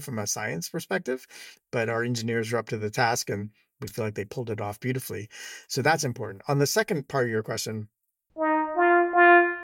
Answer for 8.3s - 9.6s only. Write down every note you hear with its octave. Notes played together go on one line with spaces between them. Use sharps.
D#4
F4
F4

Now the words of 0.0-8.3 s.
from a science perspective, but our engineers are up to the task and we feel like they pulled it off beautifully. So that's important. On the second part of your question,